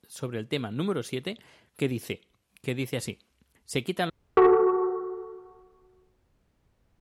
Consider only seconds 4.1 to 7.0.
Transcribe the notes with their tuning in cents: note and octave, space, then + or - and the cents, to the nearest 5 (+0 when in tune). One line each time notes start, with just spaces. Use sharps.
F#4 +0 A4 +5